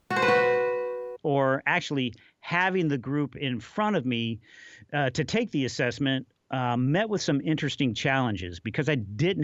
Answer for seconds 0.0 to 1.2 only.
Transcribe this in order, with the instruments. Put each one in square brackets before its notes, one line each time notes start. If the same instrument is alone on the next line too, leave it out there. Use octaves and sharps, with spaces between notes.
[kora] F#4
C5
B4
F#4